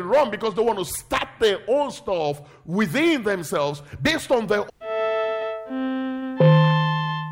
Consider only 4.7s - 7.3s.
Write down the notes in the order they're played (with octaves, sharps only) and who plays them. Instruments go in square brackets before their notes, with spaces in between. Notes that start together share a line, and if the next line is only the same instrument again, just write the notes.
[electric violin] A4 E5
C4
[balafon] D#3 [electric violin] A5 C6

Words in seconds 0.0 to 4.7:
it wrong because they want to start their own stuff within themselves based on their